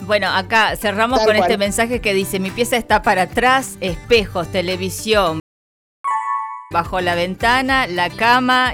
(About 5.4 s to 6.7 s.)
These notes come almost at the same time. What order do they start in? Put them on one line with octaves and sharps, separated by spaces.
C#6 B5 A5